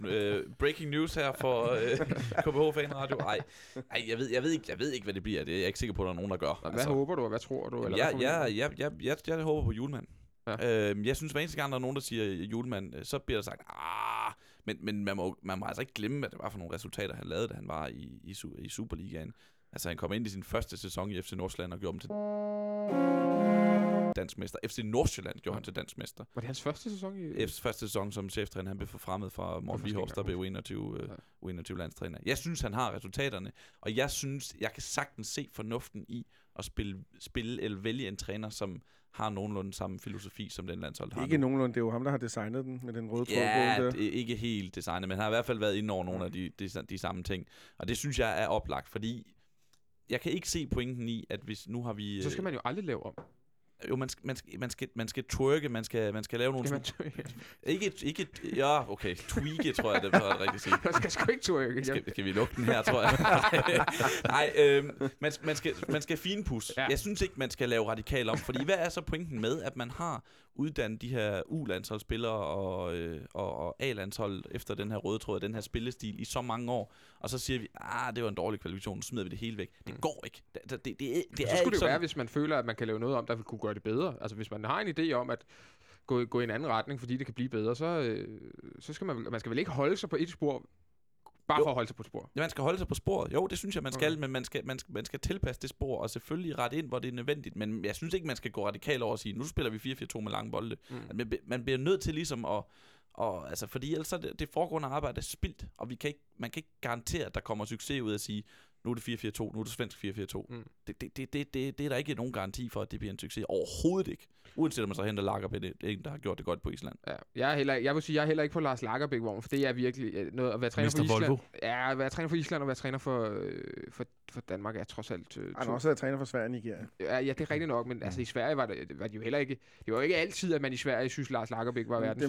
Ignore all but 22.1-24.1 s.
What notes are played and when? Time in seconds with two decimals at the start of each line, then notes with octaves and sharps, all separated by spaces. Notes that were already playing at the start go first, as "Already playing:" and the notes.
Already playing: G#3
22.90 F3 C#4
23.34 G#3
23.80 F3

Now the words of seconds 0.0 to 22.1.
Uh, breaking news her for uh, KBH Fan Radio. Ej, ej jeg, ved, jeg, ved ikke, jeg ved ikke, hvad det bliver. Det er jeg ikke sikker på, at der er nogen, der gør. hvad altså, håber du, og hvad tror du? Eller jeg, hvad jeg, jeg, jeg, jeg, jeg håber på julemand. Ja. Øhm, jeg synes, hver eneste gang, der er nogen, der siger øh, julemand, øh, så bliver der sagt, ah, men, men man, må, man må altså ikke glemme, hvad det var for nogle resultater, han lavede, da han var i, i, i Superligaen. Altså, han kom ind i sin første sæson i FC Nordsjælland og gjorde dem til